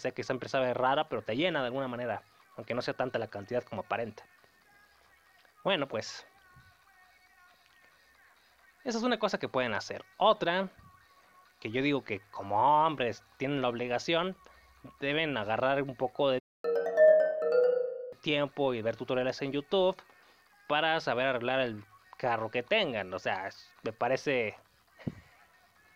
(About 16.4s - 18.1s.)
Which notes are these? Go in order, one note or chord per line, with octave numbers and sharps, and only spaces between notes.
A#4
C#5
E5
D#5
D5
C#5
A#4
B4
C5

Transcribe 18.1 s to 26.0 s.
tiempo y ver tutoriales en YouTube para saber arreglar el carro que tengan. O sea, me parece.